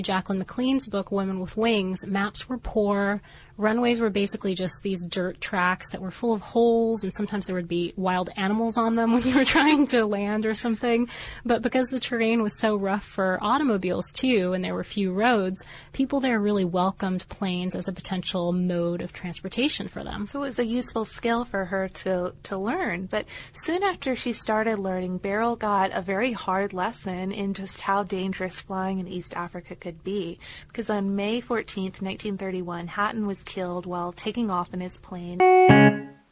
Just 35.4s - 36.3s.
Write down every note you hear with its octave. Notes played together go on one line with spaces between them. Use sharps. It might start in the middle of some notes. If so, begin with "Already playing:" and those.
Already playing: F#4
C#3 G#3 C#4